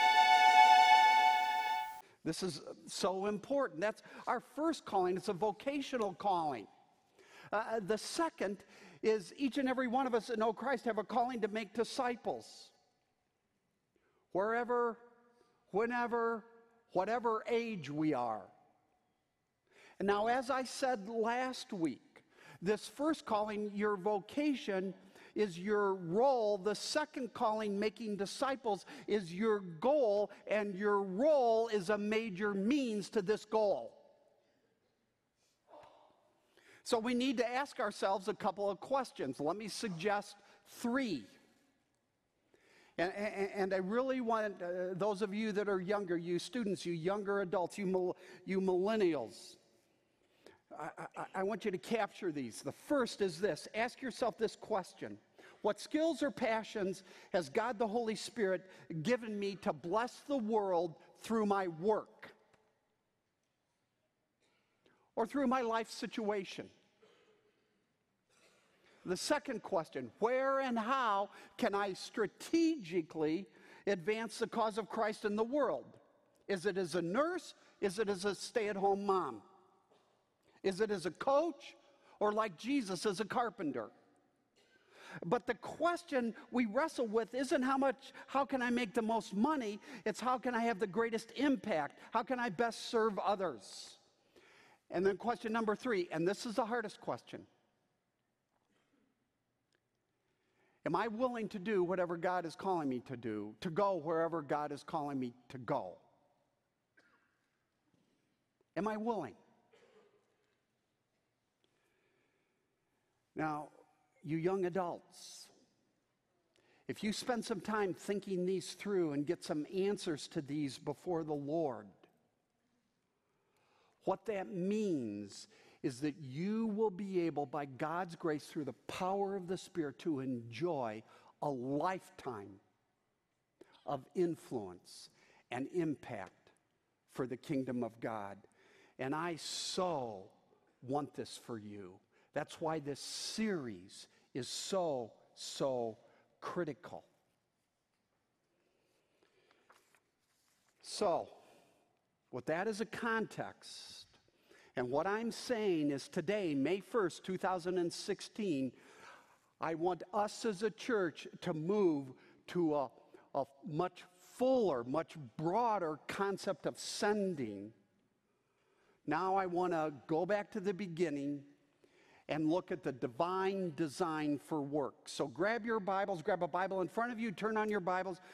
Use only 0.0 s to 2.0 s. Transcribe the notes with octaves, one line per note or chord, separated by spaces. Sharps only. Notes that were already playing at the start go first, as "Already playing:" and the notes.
Already playing: F#5 A5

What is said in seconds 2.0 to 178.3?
This is so important. That's our first calling, it's a vocational calling. Uh, the second is each and every one of us that know Christ have a calling to make disciples. Wherever, whenever, whatever age we are. And now, as I said last week, this first calling, your vocation, is your role. The second calling, making disciples, is your goal, and your role is a major means to this goal. So we need to ask ourselves a couple of questions. Let me suggest three. And, and, and I really want uh, those of you that are younger, you students, you younger adults, you, you millennials, I, I, I want you to capture these. The first is this ask yourself this question What skills or passions has God the Holy Spirit given me to bless the world through my work? Or through my life situation? The second question where and how can I strategically advance the cause of Christ in the world? Is it as a nurse? Is it as a stay at home mom? Is it as a coach? Or like Jesus as a carpenter? But the question we wrestle with isn't how much, how can I make the most money? It's how can I have the greatest impact? How can I best serve others? And then question number three, and this is the hardest question Am I willing to do whatever God is calling me to do, to go wherever God is calling me to go? Am I willing? Now, you young adults, if you spend some time thinking these through and get some answers to these before the Lord, what that means is that you will be able, by God's grace, through the power of the Spirit, to enjoy a lifetime of influence and impact for the kingdom of God. And I so want this for you. That's why this series is so, so critical. So, with that as a context, and what I'm saying is today, May 1st, 2016, I want us as a church to move to a, a much fuller, much broader concept of sending. Now I want to go back to the beginning and look at the divine design for work. So grab your Bibles, grab a Bible in front of you, turn on your Bibles,